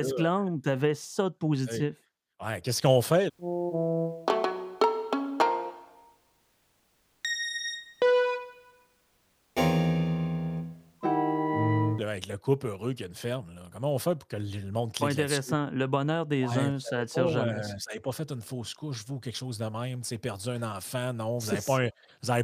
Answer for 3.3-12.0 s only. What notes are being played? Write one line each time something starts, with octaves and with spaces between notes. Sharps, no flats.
F3
E3
F#3 A3
F#3
A4 A#5
C#4
F3 A#4 A#5
A#6
B4
E2 D#3 C4 F4 C#5 A#5
D#3 E4 G4 F#5 B5
A2